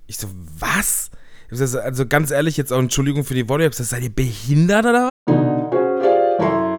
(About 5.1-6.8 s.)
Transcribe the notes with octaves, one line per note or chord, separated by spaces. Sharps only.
B2 D3 D#4
C#4 F#4 G#4 C5
F4 G4 G#4 C5 D5 F5
F#2 E4 A4 A#5 C6